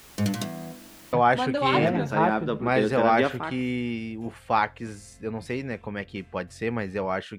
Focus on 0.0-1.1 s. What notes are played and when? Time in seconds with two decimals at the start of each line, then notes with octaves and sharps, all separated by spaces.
0.18 G#2
0.26 G2
0.34 A#2
0.41 E2